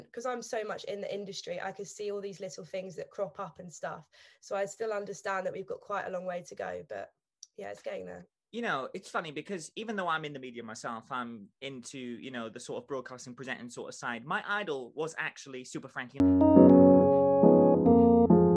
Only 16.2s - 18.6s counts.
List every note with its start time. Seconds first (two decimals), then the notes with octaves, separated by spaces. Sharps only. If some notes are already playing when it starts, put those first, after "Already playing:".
Already playing: F#2
16.41 D#4
16.55 C#3 F#3 B3
16.70 C#4
16.99 C#3
17.42 F3 G#3 B3 D#4
17.85 F2 A#3
18.30 F3 G#3